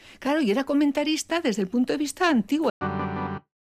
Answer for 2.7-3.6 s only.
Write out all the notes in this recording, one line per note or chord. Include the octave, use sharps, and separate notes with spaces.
F#2 D3 G3 D4 F#4
B3 D4
B3 D4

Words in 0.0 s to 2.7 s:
Claro, y era comentarista desde el punto de vista antiguo.